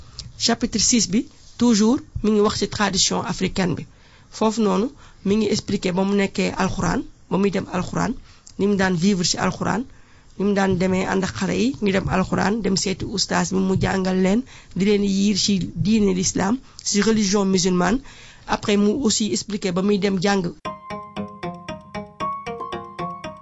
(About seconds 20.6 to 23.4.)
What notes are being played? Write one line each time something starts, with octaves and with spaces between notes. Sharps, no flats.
D#4 C6
G#3
G#2
F3
D#4
G#3
D#4 C#6
A#3
C6
A#2
F3 C#6
D#4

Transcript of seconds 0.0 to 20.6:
chapitre 6 bi toujours mi ngi wax tradition africaine bi. Foofu noonu mi ngi expliquer ba mu nekkee alxuraan ba muy dem alxuraan ni mu daan vivre ci alxuraan ni mu daan demee ànd ak xale yi ñu dem alxuraan dem seeti oustaz bi mu jàngal leen di leen yiir diine l'islam religion musulmane après mu aussi expliquer ba muy dem jàng